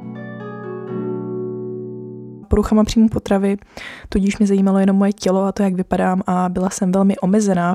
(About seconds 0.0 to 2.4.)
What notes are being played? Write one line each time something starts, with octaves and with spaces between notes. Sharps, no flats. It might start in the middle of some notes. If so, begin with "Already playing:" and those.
Already playing: B2 F#3 A3 C#4 F#5 B5
D5
G#4
F#4
B2 F#3 A3 D4 F#4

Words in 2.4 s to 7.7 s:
poruchama příjmu potravy, tudíž mě zajímalo jenom moje tělo a to, jak vypadám a byla jsem velmi omezená